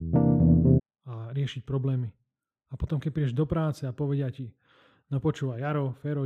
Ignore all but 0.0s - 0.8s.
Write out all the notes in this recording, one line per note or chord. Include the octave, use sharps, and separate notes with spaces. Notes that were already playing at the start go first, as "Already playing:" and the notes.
Already playing: E2
C3 E3 A#3 D4
E2
C3